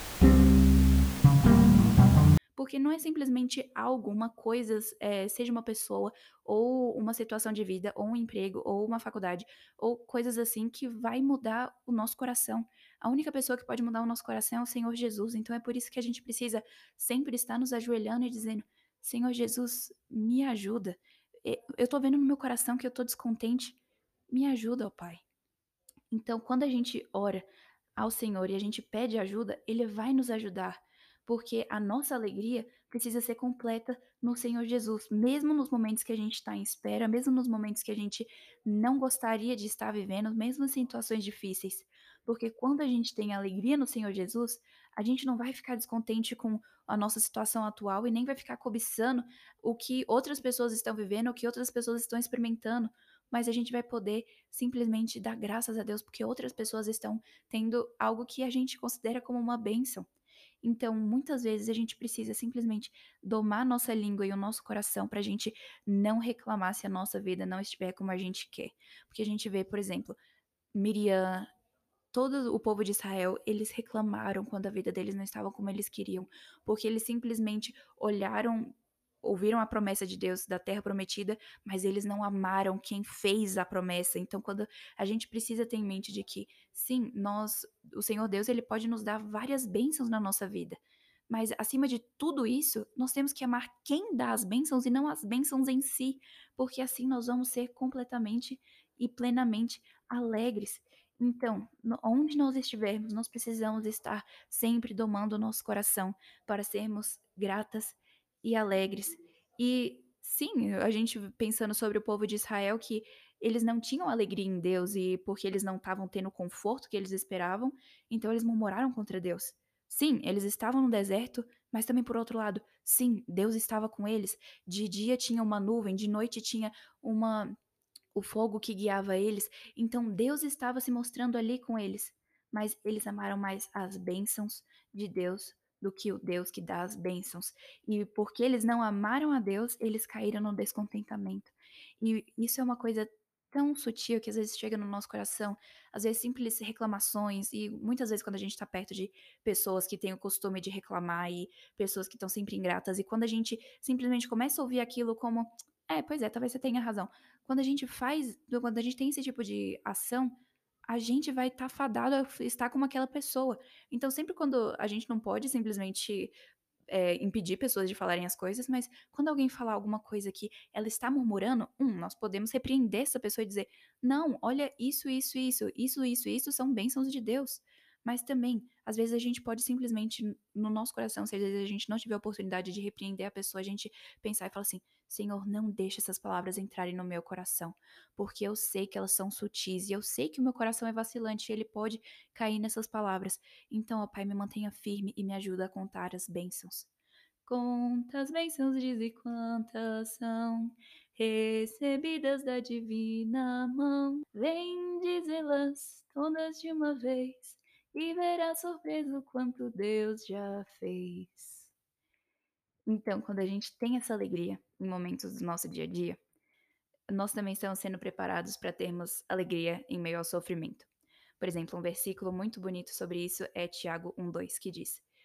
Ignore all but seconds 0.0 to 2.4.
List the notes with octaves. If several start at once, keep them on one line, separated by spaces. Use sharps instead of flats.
C#2 G3 C4
C#3
D#1 A1 G3 A#3
A1
F#2 B2 G3
F2 D3